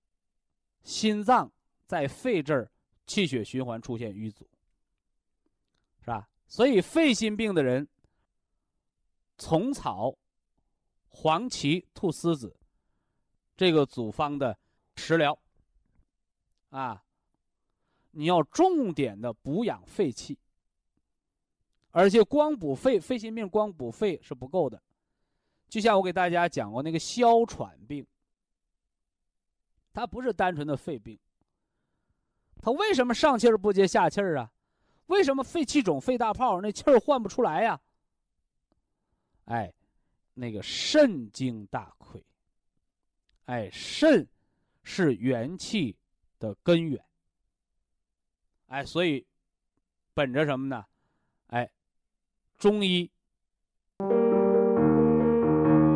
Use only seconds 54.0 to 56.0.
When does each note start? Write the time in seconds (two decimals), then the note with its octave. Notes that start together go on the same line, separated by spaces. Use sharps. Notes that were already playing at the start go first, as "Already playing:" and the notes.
Already playing: G3
54.10 A#3
54.32 G3
54.54 A#3
54.76 D#2
54.98 A#3
55.20 A#3
55.42 D#2
55.65 D#2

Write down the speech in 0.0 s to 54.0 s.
心脏在肺这儿。气血循环出现淤阻，是吧？所以肺心病的人，虫草、黄芪、菟丝子这个组方的食疗啊，你要重点的补养肺气，而且光补肺，肺心病光补肺是不够的。就像我给大家讲过那个哮喘病，它不是单纯的肺病。他为什么上气儿不接下气儿啊？为什么肺气肿、肺大泡那气儿换不出来呀？哎，那个肾精大亏。哎，肾是元气的根源。哎，所以本着什么呢？哎，中医